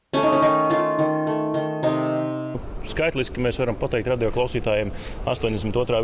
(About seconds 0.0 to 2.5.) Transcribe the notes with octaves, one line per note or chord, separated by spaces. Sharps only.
A3 C#4
D#4
C#4
D#3 D#4
A3 F4
D#3
A3
D#3
C3 D#4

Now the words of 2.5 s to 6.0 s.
Nu, skaitliski mēs varam pateikt radio klausītājiem 82.